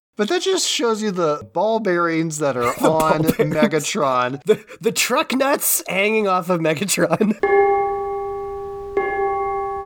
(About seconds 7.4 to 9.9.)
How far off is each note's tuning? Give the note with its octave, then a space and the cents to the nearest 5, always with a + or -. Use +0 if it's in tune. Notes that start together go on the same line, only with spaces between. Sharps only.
G4 +30
G4 +15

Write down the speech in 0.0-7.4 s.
But that just shows you the ball bearings that are on. Megatron. The the truck nuts hanging off of Megatron.